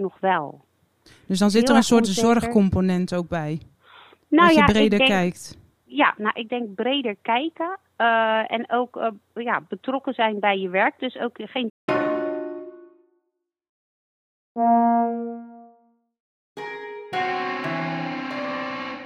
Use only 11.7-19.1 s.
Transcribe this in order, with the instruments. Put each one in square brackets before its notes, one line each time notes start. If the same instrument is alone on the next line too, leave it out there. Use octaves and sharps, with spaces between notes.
[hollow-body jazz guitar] D4 F4 F#4 C#5 D#5
[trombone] A#3
[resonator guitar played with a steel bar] G#4 A#4
[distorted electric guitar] C4 C#4 [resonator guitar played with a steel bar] F#4
[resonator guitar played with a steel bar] E3
D5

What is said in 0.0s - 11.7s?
nog wel? Dus dan zit er een soort zorgcomponent ook bij. Nou, als je breder kijkt. Ja, nou ik denk breder kijken. Uh, en ook uh, ja, betrokken zijn bij je werk. Dus ook geen